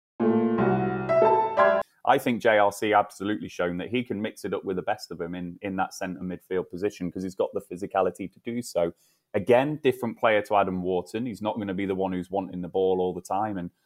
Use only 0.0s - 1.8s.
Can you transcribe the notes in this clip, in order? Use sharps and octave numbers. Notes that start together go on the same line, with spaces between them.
A#2 A3
C2 F#4
E5
A4 A5
D5 E5 G5 C6 F6 G#6